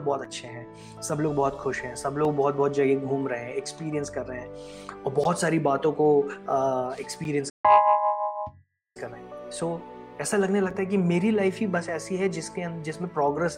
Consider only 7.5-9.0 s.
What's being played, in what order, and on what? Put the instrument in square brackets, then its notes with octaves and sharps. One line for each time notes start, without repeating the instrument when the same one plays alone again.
[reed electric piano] D#5 G#5 B5 C6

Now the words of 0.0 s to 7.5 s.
बहुत अच्छे हैं सब लोग बहुत खुश हैं सब लोग बहुत बहुत जगह घूम रहे हैं एक्सपीरियंस कर रहे हैं और बहुत सारी बातों को एक्सपीरियंस